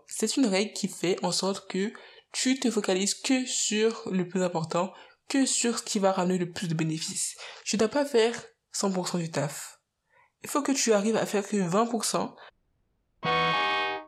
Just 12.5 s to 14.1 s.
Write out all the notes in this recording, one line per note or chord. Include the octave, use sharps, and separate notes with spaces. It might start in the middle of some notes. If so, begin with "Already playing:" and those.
E3 D#4 B4 F#5 C#6
G4 F#5 G#5